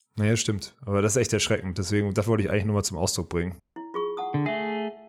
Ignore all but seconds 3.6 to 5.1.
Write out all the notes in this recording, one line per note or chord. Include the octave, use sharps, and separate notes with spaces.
E4
F4 G#4 C#6
F#5 A5 D#6
D3
A3 G#4 E5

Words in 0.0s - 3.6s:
Naja, stimmt. Aber das ist echt erschreckend. Deswegen, das wollte ich eigentlich nur mal zum Ausdruck bringen.